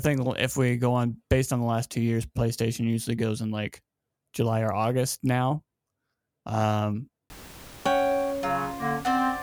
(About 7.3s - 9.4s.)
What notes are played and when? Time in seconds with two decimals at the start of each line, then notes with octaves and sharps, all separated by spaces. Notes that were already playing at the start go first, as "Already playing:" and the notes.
7.85 C#4 C#5 F#5 G5
8.43 C#3 F#3 F4
8.79 D3 A#3
9.05 C4 C5 D5 F#5